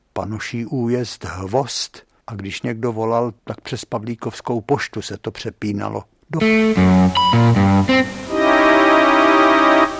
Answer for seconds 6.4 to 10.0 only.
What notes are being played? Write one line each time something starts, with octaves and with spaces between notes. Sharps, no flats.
A3
F#2
B5
A#2
G2
C4
C#4 D#4 E4 G4 D#5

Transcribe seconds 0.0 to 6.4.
Panoší újezd, Hvost a když někdo volal, tak přes Pavlíkovskou poštu se to přepínalo do